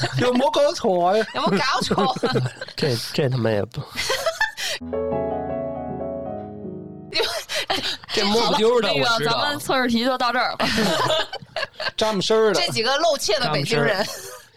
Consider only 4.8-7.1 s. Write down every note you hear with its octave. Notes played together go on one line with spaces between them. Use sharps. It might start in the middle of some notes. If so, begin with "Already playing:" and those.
Already playing: E2
A4 C#5
C#3 F#3 E5 G#5
D#5 F#5
E2 C#5 E5
D#5 F#5
C#3 F#3
C#5 E5
G#2 D#5 F#5
D#3 F#3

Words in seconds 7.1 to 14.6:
这摸不丢的那个咱们，测试题就到这儿吧。詹姆斯儿的这，几个露怯的北京人，